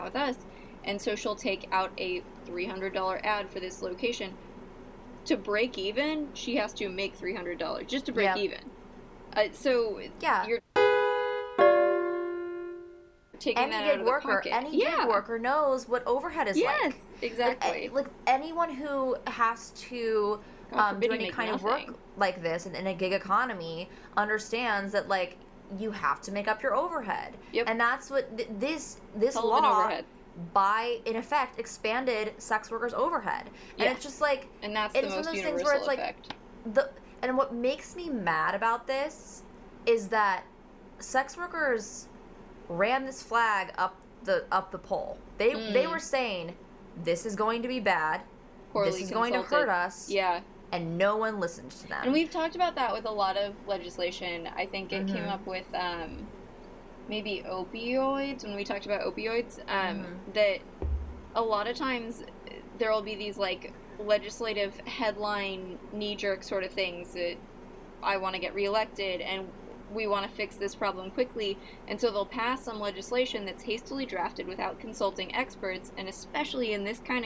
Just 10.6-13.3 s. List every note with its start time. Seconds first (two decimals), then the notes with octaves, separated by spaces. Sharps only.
10.76 G#4 B4
11.59 F4 G4 D5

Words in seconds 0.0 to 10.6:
with us, and so she'll take out a three hundred dollar ad for this location. To break even, she has to make three hundred dollars just to break Yep. even. Uh, so Yeah, you're